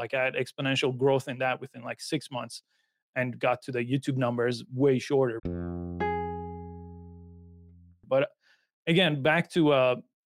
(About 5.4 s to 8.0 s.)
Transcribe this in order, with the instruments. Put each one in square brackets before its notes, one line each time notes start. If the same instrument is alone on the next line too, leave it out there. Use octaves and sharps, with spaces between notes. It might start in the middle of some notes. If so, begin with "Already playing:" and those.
[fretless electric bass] F2
[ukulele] G#4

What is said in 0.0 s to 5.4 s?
Like I had exponential growth in that within like six months and got to the YouTube numbers way shorter.